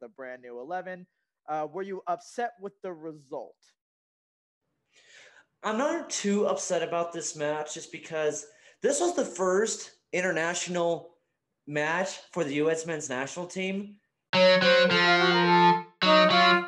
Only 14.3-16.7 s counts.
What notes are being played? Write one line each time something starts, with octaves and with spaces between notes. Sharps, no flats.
F#3 C#5
F#3 C5
A#4
F3 A4
F4
F#4
A#4
A4
F#3 D#4
F#3 F4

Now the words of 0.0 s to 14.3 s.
a brand new 11, uh, were you upset with the result? I'm not too upset about this match, just because this was the first international match for the U.S. men's national team